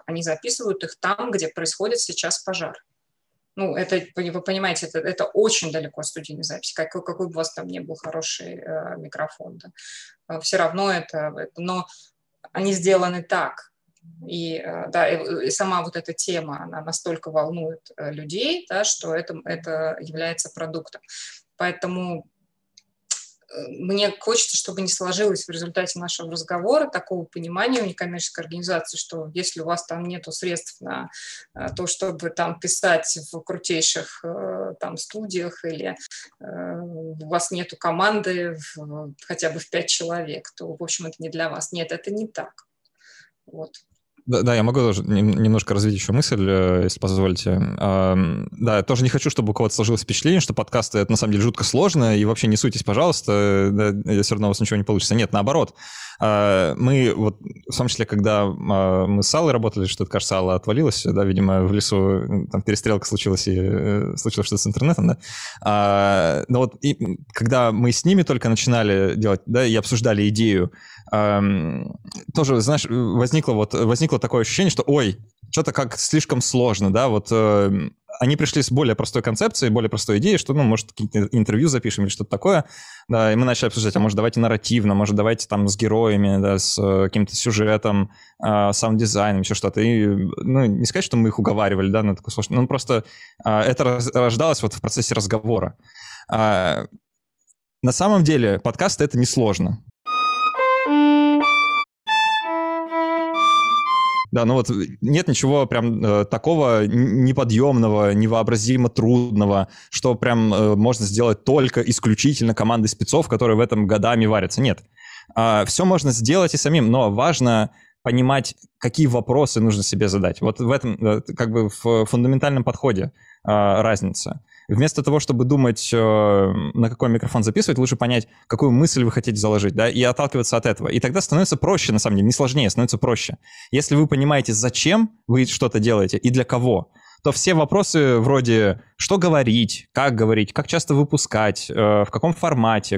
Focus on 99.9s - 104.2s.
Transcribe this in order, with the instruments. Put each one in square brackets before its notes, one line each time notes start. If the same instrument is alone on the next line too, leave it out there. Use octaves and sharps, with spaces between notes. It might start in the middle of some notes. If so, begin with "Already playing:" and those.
[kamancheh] D#6
C5
D4
D6
[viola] A5
E4
E4
D6
C6